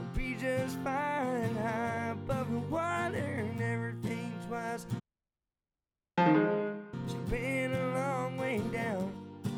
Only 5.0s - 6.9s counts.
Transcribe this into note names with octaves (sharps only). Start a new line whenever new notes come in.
F3
D#3
G#3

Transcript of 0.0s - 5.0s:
just fine high above the water and everything twice.